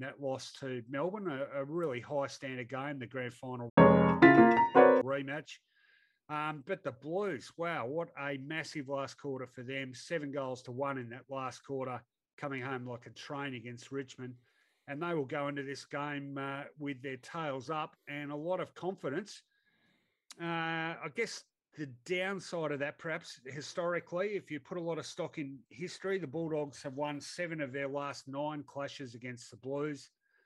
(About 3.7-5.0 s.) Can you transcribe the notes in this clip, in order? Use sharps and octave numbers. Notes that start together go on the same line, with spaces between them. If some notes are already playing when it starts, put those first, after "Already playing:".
F1 G#3 C#5
C#3 E4 F4 A6 B6
A#3 F4
A#5
C4 F#4 A#4 B4 C#5 D5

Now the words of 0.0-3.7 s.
that loss to Melbourne, a, a really high standard game, the grand final